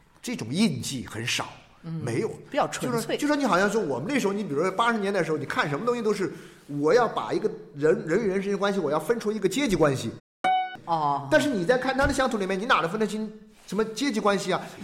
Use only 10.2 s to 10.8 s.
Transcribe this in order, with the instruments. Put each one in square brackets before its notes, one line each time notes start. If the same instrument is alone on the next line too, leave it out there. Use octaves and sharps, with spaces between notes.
[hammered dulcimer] F#5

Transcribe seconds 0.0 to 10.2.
这种印记很少。没有，嗯比较纯粹就说就说你好像说我们那时候，你比如说八十年代的时候，你看什么东西都是我要把一个人人与人之间关系，我要分出一个阶级关系。